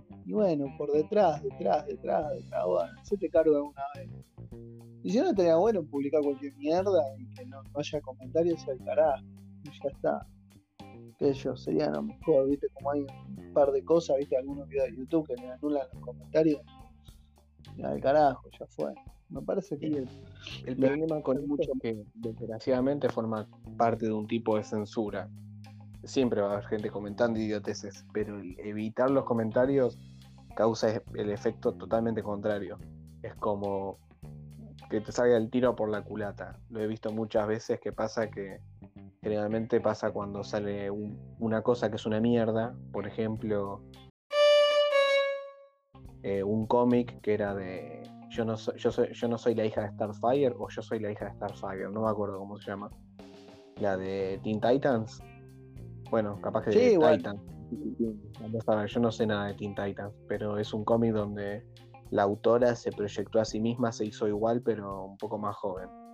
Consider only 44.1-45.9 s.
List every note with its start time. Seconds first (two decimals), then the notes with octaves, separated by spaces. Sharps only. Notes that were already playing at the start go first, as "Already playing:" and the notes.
44.33 D5
44.92 C#5